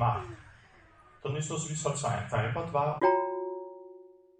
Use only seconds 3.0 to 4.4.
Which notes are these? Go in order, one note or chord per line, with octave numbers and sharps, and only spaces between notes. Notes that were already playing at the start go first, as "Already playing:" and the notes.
F4 F#4 C#5 G5 A#5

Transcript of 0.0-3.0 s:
macht, dann ist das, wie es halt vereinbart war,